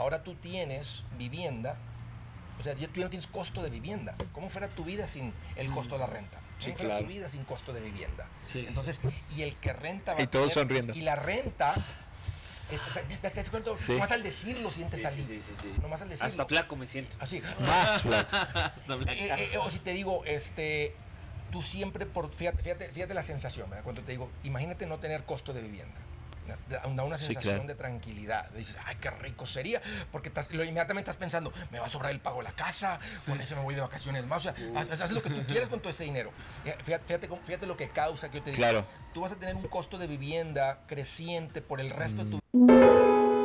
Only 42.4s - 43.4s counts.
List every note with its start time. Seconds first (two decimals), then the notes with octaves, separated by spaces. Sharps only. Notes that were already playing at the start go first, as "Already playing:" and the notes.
42.54 B3
42.68 A4 C5
42.82 G#4 B4